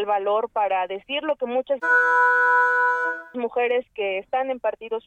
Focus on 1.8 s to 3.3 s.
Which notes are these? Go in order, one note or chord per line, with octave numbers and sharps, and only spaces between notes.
E4 B4